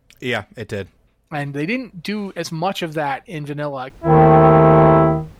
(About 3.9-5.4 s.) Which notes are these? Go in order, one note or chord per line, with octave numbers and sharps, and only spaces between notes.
D#2 D#3 A3 C4 E4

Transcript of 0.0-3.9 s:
yeah, it did. and they didn't do as much of that in vanilla.